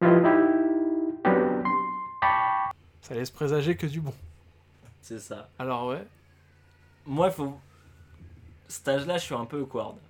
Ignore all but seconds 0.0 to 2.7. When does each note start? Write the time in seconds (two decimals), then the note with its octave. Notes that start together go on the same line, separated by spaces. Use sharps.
0.01 F3 E4 F4 G4 B4 D#5
0.24 D#4 E4 G4
1.25 F#3 B3 C4 D4 F#4 G4
1.65 C6
2.22 G5 A5 B5 C#6 D6